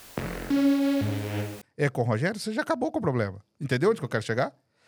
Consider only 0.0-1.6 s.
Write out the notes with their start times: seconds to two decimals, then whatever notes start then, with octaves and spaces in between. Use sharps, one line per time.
0.17 F1
0.50 C#4
1.01 G#2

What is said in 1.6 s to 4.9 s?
é com o Rogério, você já acabou com o problema. Entendeu onde que eu quero chegar?